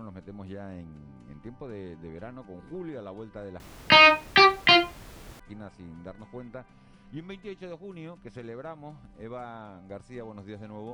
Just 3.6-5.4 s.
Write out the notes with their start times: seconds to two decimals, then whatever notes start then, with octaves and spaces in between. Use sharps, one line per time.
3.92 D#4
4.37 G4
4.69 F4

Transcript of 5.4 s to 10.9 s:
esquina sin darnos cuenta. Y un 28 de junio que celebramos, Eva García, buenos días de nuevo.